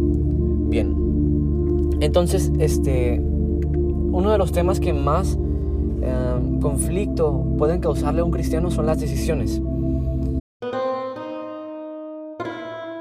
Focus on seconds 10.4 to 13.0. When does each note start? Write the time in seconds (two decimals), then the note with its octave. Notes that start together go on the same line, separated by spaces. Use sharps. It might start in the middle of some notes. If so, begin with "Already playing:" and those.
10.62 B3
10.73 C4
11.16 D#4
12.40 F4
12.45 E4